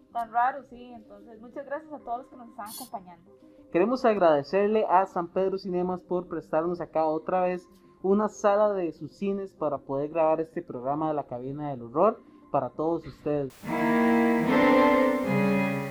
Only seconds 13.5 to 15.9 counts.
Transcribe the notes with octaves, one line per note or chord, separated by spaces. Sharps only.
D#3 A#3 E4
B3 C4 D4 A4 A#4 C5
C#3 G3 G#4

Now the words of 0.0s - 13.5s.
Tan raro, sí. Entonces, muchas gracias a todos los que nos están acompañando. Queremos agradecerle a San Pedro Cinemas por prestarnos acá otra vez una sala de sus cines para poder grabar este programa de la cabina del horror para todos ustedes.